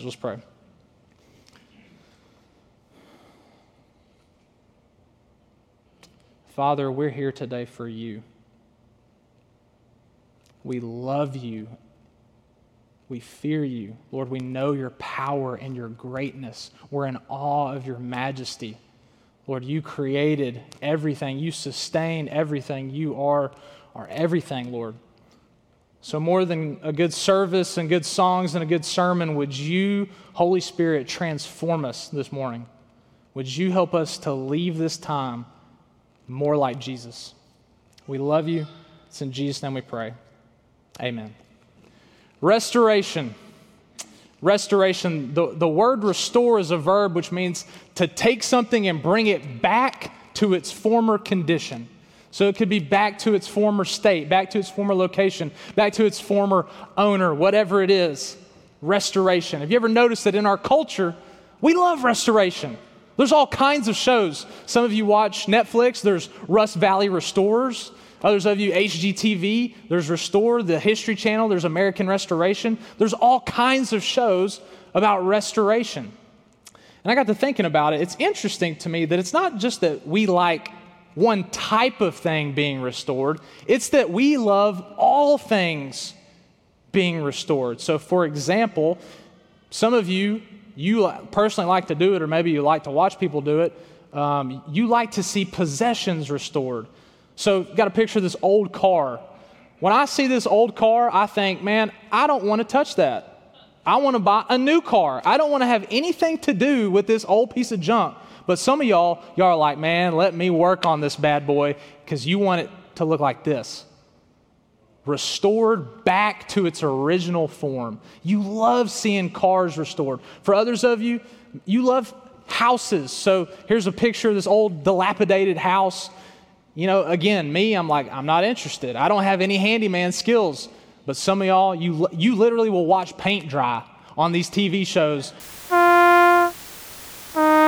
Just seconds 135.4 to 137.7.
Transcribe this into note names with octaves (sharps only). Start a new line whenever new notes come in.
F4
D#4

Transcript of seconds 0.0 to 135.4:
Let's pray. Father, we're here today for you. We love you we fear you. Lord, we know your power and your greatness. We're in awe of your majesty. Lord, you created everything, you sustain everything. You are, are everything, Lord. So, more than a good service and good songs and a good sermon, would you, Holy Spirit, transform us this morning? Would you help us to leave this time more like Jesus? We love you. It's in Jesus' name we pray. Amen. Restoration. Restoration. The, the word restore is a verb which means to take something and bring it back to its former condition. So it could be back to its former state, back to its former location, back to its former owner, whatever it is. Restoration. Have you ever noticed that in our culture, we love restoration? There's all kinds of shows. Some of you watch Netflix, there's Rust Valley Restorers. Others of you, HGTV, there's Restore, the History Channel, there's American Restoration. There's all kinds of shows about restoration. And I got to thinking about it. It's interesting to me that it's not just that we like one type of thing being restored, it's that we love all things being restored. So, for example, some of you, you personally like to do it, or maybe you like to watch people do it. Um, you like to see possessions restored. So, got a picture of this old car. When I see this old car, I think, man, I don't want to touch that. I want to buy a new car. I don't want to have anything to do with this old piece of junk. But some of y'all, y'all are like, man, let me work on this bad boy because you want it to look like this. Restored back to its original form. You love seeing cars restored. For others of you, you love houses. So here's a picture of this old dilapidated house you know, again, me, I'm like, I'm not interested. I don't have any handyman skills. But some of y'all, you, you literally will watch paint dry on these TV shows